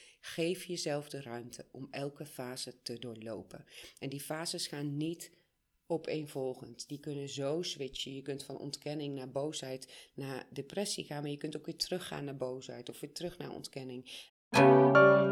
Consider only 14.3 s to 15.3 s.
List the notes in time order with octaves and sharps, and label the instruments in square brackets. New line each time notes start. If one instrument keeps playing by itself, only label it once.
[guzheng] C#3 A3 G#5 [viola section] B3 G4
[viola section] G3 [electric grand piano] D5 C#6 F6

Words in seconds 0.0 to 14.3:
Geef jezelf de ruimte om elke fase te doorlopen. En die fases gaan niet opeenvolgend. Die kunnen zo switchen. Je kunt van ontkenning naar boosheid naar depressie gaan, maar je kunt ook weer teruggaan naar boosheid of weer terug naar ontkenning.